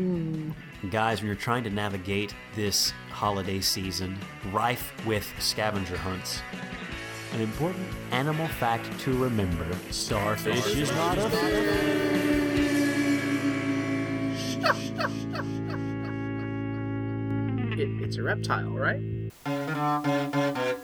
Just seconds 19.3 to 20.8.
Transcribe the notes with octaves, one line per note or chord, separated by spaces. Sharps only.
C#3
D#3
D3
C#3
C#3
B2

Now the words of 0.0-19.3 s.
Guys, when you're trying to navigate this holiday season, rife with scavenger hunts, an important animal fact to remember starfish is not a fish. It's a reptile, right?